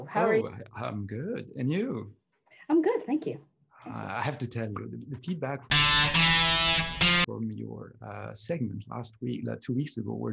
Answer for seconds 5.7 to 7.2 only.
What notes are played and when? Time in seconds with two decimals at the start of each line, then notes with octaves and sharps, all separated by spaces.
5.72 D3
6.15 E3
7.02 F3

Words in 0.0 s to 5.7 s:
How oh, are you? I'm good. And you? I'm good. Thank you. Uh, I have to tell you, the, the feedback